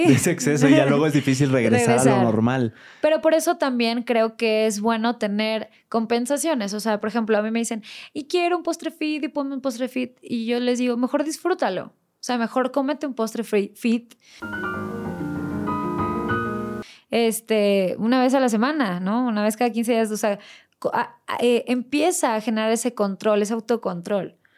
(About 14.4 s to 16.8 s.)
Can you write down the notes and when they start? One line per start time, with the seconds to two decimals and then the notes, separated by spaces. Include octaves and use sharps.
14.42 G#2 F6
14.53 F#3 F#6
14.63 D6 F6
14.73 G#1
14.89 A#3
15.05 F2
15.20 D3
15.35 F#1
15.51 G#3
15.67 D3 B5 D#6
15.83 F3
15.98 D2 B5 D#6
16.13 A#3
16.29 A#2 D#6 F#6
16.45 G#3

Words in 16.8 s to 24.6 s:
este, una vez a la semana, ¿no? Una vez cada 15 días. O sea, eh, empieza a generar ese control, ese autocontrol.